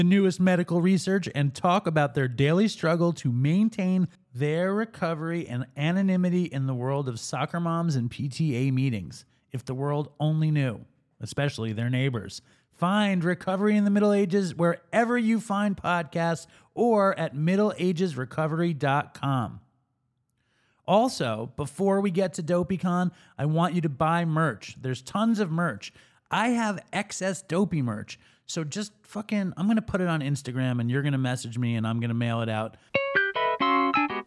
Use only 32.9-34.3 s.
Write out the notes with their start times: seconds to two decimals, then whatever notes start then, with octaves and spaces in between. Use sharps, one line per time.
32.95 C#5
33.15 G4 F#6 G6
33.35 A4 B4 D#5 E5 B5
33.60 C#4 F#4 F5 C6 E6
33.94 D4 G#5 E6
34.10 G#3 B3 F#4 G4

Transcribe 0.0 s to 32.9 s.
newest medical research, and talk about their daily struggle to maintain their recovery and anonymity in the world of soccer moms and PTA meetings. If the world only knew, especially their neighbors. Find Recovery in the Middle Ages wherever you find podcasts or at middleagesrecovery.com. Also, before we get to DopeyCon, I want you to buy merch. There's tons of merch. I have excess Dopey merch. So just fucking, I'm going to put it on Instagram and you're going to message me and I'm going to mail it out